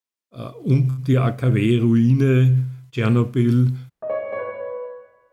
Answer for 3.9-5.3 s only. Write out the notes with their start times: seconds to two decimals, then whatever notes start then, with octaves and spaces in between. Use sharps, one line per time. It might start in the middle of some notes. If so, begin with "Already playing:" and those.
4.02 D#5
4.10 C#5
4.32 C#5
4.38 B4